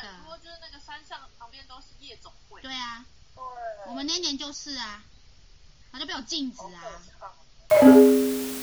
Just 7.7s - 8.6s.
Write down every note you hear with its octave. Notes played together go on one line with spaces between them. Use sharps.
D#5
D5
C4
G#4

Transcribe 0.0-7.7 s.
很多就是那个山上旁边都是夜总会。对啊。对。我们那年就是啊，他就被我禁止啊。